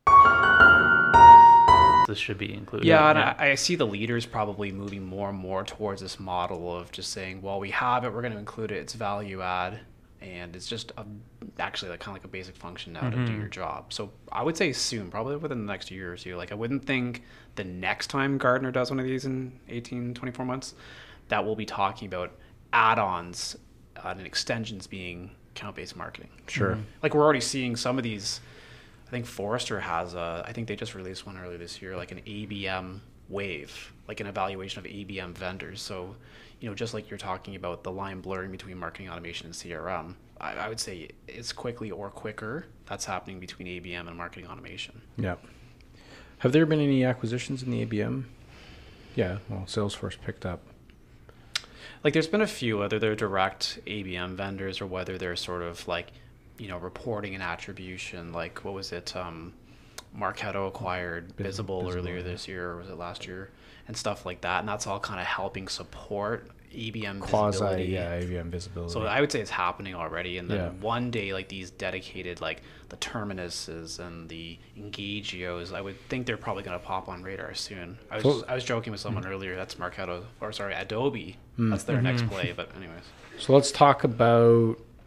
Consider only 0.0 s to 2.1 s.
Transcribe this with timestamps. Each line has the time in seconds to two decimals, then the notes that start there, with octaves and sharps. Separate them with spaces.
0.07 C#6
0.25 F6
0.43 F#6
0.60 F6
1.14 A#5
1.68 B5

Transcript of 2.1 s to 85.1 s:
This should be included. Yeah, and I, I see the leaders probably moving more and more towards this model of just saying, well, we have it, we're going to include it, it's value add, and it's just a, actually like kind of like a basic function now to do your job. So I would say soon, probably within the next year or two. Like I wouldn't think the next time Gartner does one of these in 18, 24 months, that we'll be talking about add-ons uh, and extensions being account-based marketing. Sure. Like we're already seeing some of these. I think Forrester has a. I think they just released one earlier this year, like an ABM wave, like an evaluation of ABM vendors. So, you know, just like you're talking about the line blurring between marketing automation and CRM, I, I would say it's quickly or quicker that's happening between ABM and marketing automation. Yeah. Have there been any acquisitions in the ABM? Yeah. Well, Salesforce picked up. Like there's been a few, whether they're direct ABM vendors or whether they're sort of like, you know, reporting and attribution. Like what was it? Um, Marketo acquired Bizible, Bizible, earlier yeah. this year, or was it last year? And stuff like that. And that's all kind of helping support EBM Quasi, visibility. yeah, ABM visibility. So I would say it's happening already, and then Yeah. one day, like these dedicated, like the Terminuses and the Engagios, I would think they're probably going to pop on radar soon. I was So- I was joking with someone mm. earlier. That's Marketo, or sorry, Adobe. Mm. That's their next mm-hmm. play. But anyways, So let's talk about